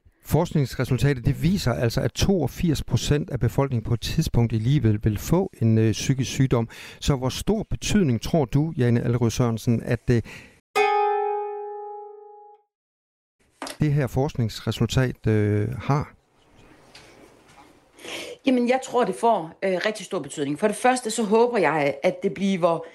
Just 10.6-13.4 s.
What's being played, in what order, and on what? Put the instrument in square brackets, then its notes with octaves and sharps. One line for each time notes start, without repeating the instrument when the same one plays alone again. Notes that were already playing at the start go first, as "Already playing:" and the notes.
[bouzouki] G#4 A4 G5 G#5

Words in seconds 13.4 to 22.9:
det her forskningsresultat øh, har? Jamen, jeg tror, det får øh, rigtig stor betydning. For det første, så håber jeg, at det bliver